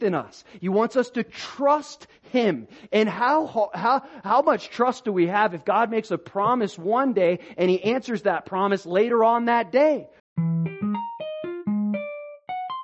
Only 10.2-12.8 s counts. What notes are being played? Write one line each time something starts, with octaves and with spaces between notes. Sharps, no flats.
E3
G4
G#3
A#5
D#5
F4
G#3
D5
F#5
C6